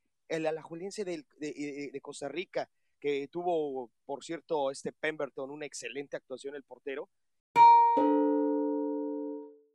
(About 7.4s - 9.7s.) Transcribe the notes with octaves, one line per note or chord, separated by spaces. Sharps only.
A#4
D4 A4 C5